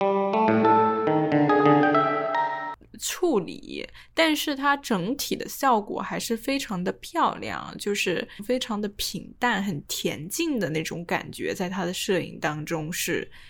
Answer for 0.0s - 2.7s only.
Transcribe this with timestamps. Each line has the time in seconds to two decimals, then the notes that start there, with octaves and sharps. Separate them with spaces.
0.01 G3
0.33 A3
0.48 A2
0.65 A4
1.07 D#3
1.32 D3
1.49 G#4
1.66 D3
1.83 G5
1.95 E5
2.35 A#5